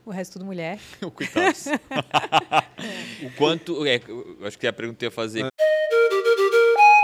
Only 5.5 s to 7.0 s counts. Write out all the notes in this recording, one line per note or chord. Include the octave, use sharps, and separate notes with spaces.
D#5
A#4
G4
A#4
G4
A#4
G#5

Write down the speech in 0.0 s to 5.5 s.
o resto tudo mulher. Coitados. o quanto. É, eu acho que a pergunta que eu ia fazer: Ah.